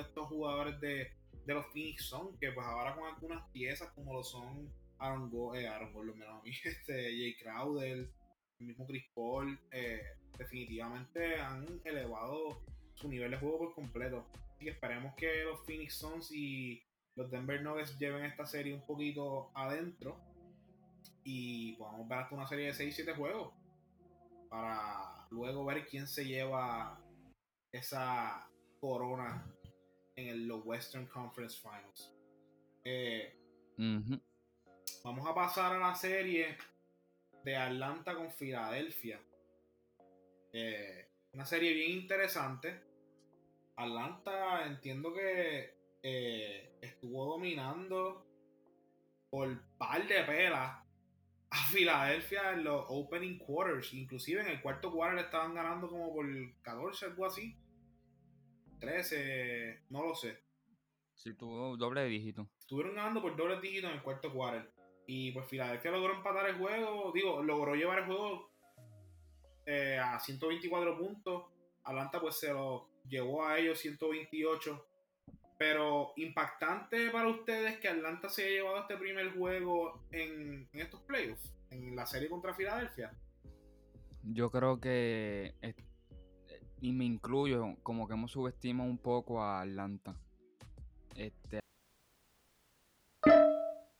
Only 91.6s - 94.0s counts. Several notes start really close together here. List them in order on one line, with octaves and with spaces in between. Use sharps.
D#5 D4 E5